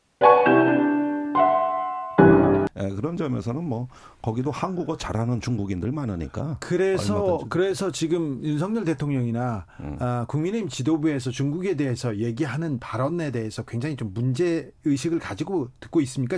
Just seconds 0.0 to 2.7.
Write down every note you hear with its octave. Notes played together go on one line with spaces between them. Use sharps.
B4 D5 F#5 G#5 A5 C#6
C3 E4 G6 E7
D4
E5 F#5 C6
A1 G2 C3 E3 G#5 F#6